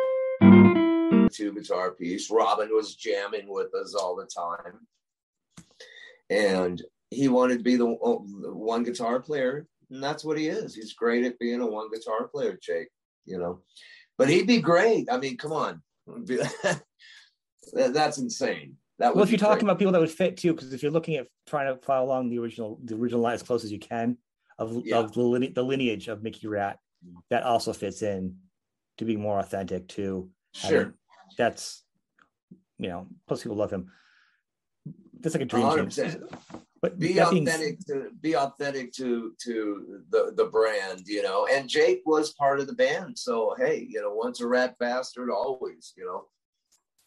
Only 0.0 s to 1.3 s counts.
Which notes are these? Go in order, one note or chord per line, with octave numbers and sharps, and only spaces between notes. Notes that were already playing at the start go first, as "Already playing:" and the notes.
Already playing: C5
G#2 G3 A#3 E4
F4
F4
E4
G3 A#3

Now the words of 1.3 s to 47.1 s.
two guitar piece. Robbin was jamming with us all the time, and he wanted to be the, oh, the one guitar player, and that's what he is. He's great at being a one guitar player, Jake. You know, but he'd be great. I mean, come on, that's insane. That Well, if you're be talking great. about people that would fit too, because if you're looking at trying to follow along the original, the original line as close as you can of, Yeah. of the, line, the lineage of Mickey Ratt, that also fits in to be more authentic too. I sure. mean, that's you know, plus people love him. That's like a dream team. 100%. But be authentic to be authentic to to the the brand, you know. And Jake was part of the band, so hey, you know, once a Ratt bastard, always, you know.